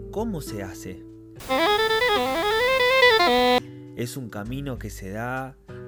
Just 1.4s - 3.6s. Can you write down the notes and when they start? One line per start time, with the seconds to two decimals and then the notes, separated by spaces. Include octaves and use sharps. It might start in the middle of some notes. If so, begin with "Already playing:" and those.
1.50 C4
1.58 E4
1.66 G#4
1.78 A4
1.89 A4
2.01 B4
2.09 G#4
2.18 B3
2.26 C4
2.35 E4
2.43 G#4
2.51 A4
2.60 B4
2.68 C5
2.80 B4
2.91 C5
3.02 B4
3.11 A4
3.20 F4
3.28 B3